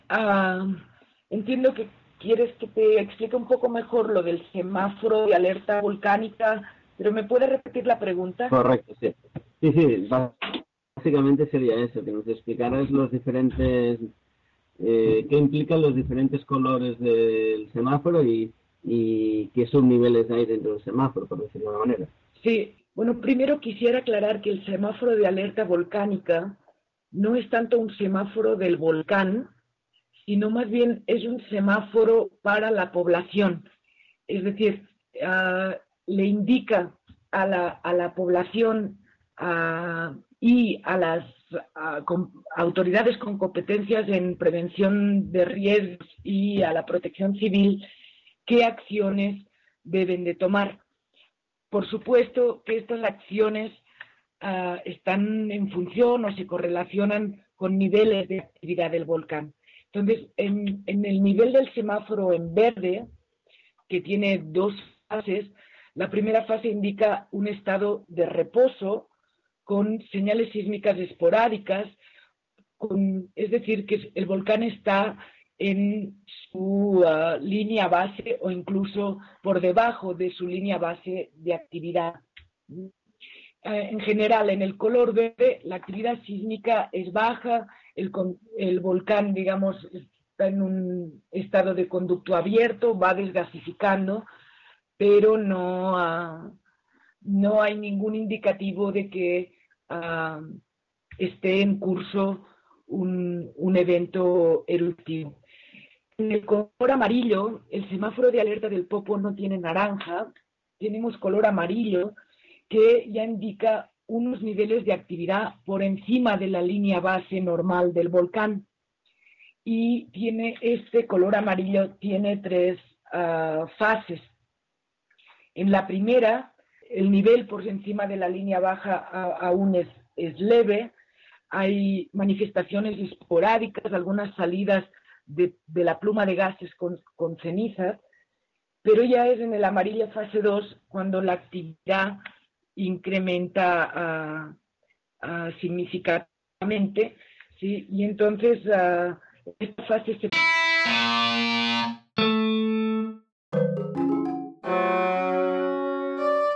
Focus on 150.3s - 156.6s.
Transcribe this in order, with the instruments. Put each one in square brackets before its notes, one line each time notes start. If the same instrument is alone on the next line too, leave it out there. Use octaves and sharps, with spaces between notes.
[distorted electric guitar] E4
A#2
[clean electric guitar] A3
[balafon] D#3 F#3 G3 B4 C5
G#4
C#4 F4 G#5
E4 G#4
F#5
[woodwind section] C3 A3 F4 [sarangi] F#3
[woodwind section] C#4 F#4
[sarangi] D5